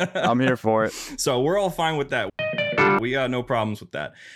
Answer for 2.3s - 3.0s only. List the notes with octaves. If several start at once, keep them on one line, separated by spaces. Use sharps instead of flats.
D#5
D5
D3 G3 D4 F4 A4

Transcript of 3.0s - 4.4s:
We got no problems with that.